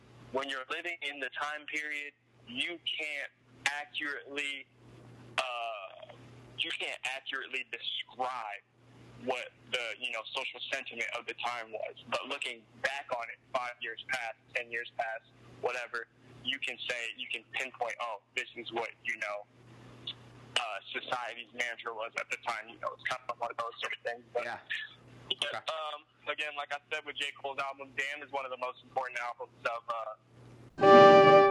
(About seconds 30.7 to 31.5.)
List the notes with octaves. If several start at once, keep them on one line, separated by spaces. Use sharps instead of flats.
G4 D5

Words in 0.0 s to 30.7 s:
when you're living in the time period, you can't accurately, uh, you can't accurately describe what the you know social sentiment of the time was. But looking back on it, five years past, ten years past, whatever, you can say you can pinpoint. Oh, this is what you know. Uh, society's mantra was at the time. You know, it's kind of one of those sort of things. But, Yeah. but, um, again, like I said with J. Cole's album, Damn is one of the most important albums of uh,